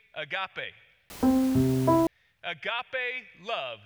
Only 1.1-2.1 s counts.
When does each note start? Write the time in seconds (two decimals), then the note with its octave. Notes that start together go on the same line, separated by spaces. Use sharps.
1.23 C4
1.55 C3
1.87 E4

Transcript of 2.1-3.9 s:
Agape love.